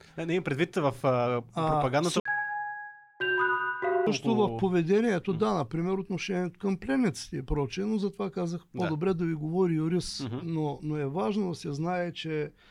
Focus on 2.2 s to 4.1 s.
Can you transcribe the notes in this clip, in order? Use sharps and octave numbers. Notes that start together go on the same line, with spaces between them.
G#5 G#6
F#4 G6 F7
B5 D#6 F#6
F#4 G4 F5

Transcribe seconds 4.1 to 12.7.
А, също около... в поведението, да, например, отношението към пленниците и прочее, но затова казах по-добре да, да ви говори юрист. Но, но е важно да се знае, че